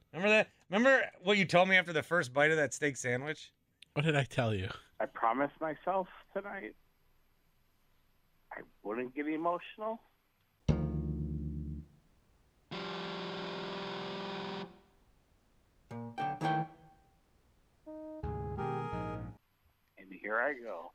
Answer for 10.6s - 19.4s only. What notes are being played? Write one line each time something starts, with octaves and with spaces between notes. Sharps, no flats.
D2 D#3 F3
F3 G3
A#2
B1 D3 G5
D#3 E3 A3 C#5 G5
D#4
D2 G#2 C3 G#4
B2 D#3 G#3 G4 G#4 A#4
A#1 G#2 F3 D#4